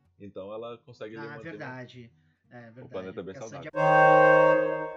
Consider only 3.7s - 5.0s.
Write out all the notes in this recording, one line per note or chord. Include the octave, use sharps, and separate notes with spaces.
D#3 D#4 C5 C#5